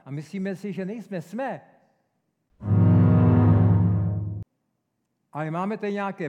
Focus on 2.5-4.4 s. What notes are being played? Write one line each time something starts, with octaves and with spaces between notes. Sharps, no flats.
E2 G#2 B2 D#3 F3